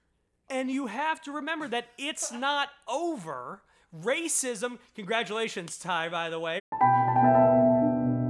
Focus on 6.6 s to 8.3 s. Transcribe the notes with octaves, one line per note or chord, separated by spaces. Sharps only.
A5
B2 G5 B5
B2
A5
G5
B3 E5 A5
E5 A5
B3
B3
D4
B2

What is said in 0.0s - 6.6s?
And you have to remember that it's not over. Racism, congratulations, Ty, by the way.